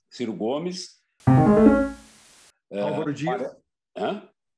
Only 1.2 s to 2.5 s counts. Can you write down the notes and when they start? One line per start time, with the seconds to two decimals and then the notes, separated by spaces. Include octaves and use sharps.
1.27 C3
1.37 D#3
1.46 G#3
1.57 A3
1.66 C#4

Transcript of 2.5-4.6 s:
Álvaro Dias. Para... Hã?